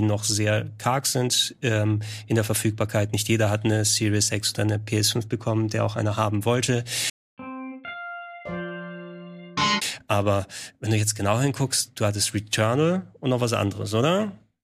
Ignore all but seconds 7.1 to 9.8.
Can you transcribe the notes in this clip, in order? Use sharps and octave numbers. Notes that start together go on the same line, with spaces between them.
C4
F5
F3 C5 D5
D3 G#3 D4 F#4 A4